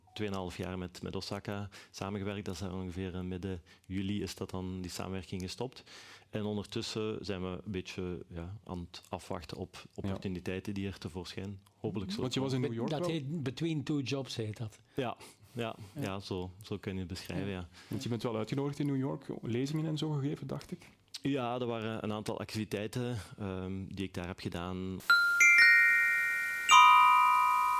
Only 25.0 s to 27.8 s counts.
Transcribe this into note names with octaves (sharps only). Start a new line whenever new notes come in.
F6
C7 D7
F#6 A#6
B5 C6 D#6 D7 F7